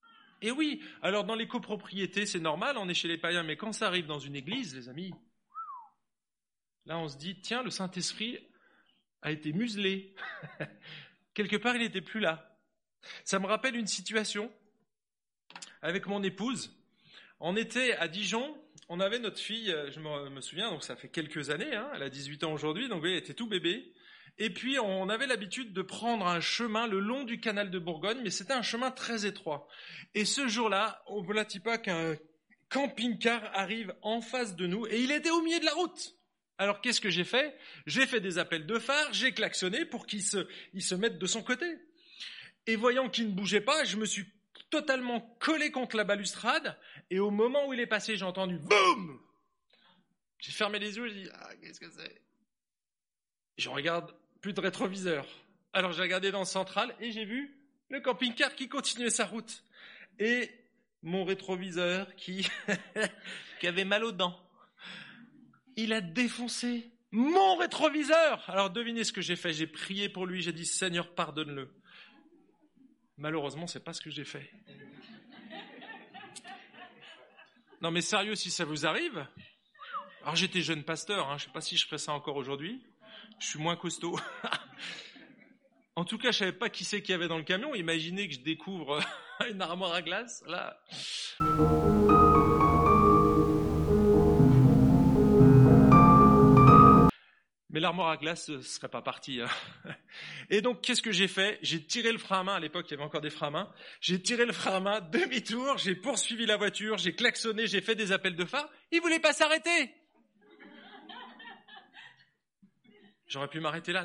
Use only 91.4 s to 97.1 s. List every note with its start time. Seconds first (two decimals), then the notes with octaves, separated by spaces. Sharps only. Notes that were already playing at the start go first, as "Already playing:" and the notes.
Already playing: D#3 E6
91.59 D#2
91.83 G#3
92.09 D#2 D#6
92.35 D#3 C#6
92.61 D#2 C#6
92.86 G#3 D6
93.11 D#2
93.36 D#3
93.63 D#2
93.88 G#3
94.13 D#2
94.39 C3
94.64 C#2
94.90 F3
95.15 G#3
95.40 C3
95.66 C#2
95.91 F3 D6
96.17 G#3
96.42 C3
96.57 D6
96.67 C#2 D#6
96.93 F3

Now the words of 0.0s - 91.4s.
Et oui, alors dans les copropriétés, c'est normal, on est chez les païens, mais quand ça arrive dans une église, les amis, là on se dit, tiens, le Saint-Esprit a été muselé. Quelque part, il n'était plus là. Ça me rappelle une situation avec mon épouse. On était à Dijon, on avait notre fille, euh, je me, souviens, donc ça fait quelques années, hein, elle a 18 ans aujourd'hui, donc elle était tout bébé. Et puis on avait l'habitude de prendre un chemin le long du canal de Bourgogne, mais c'était un chemin très étroit. Et ce jour-là, on ne dit pas qu'un camping-car arrive en face de nous et il était au milieu de la route. Alors qu'est-ce que j'ai fait? J'ai fait des appels de phare, j'ai klaxonné pour qu'il se, il se mette de son côté. Et voyant qu'il ne bougeait pas, je me suis totalement collé contre la balustrade et au moment où il est passé, j'ai entendu BOUM J'ai fermé les yeux, j'ai dit ah qu'est-ce que c'est? Je regarde plus de rétroviseur. Alors j'ai regardé dans le central et j'ai vu le camping-car qui continuait sa route. Et mon rétroviseur qui, qui avait mal aux dents. Il a défoncé mon rétroviseur. Alors devinez ce que j'ai fait. J'ai prié pour lui. J'ai dit Seigneur, pardonne-le. Malheureusement, c'est pas ce que j'ai fait. Non mais sérieux, si ça vous arrive. Alors j'étais jeune pasteur. Hein, je sais pas si je ferais ça encore aujourd'hui. Je suis moins costaud. en tout cas, je savais pas qui c'est qu'il y avait dans le camion. Imaginez que je découvre une armoire à glace. Là,